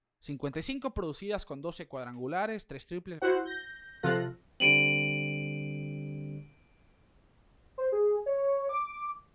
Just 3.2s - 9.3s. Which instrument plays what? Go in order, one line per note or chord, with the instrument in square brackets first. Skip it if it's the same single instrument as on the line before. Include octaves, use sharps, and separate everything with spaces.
[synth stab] E4 F#4 C5 F#5
G6 A#6
C3 F3 F4 A4 F#6 A#6
[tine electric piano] D3 G3 C4 [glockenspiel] D7 D#7 F#7
[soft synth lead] C5
G#4
C#5
D6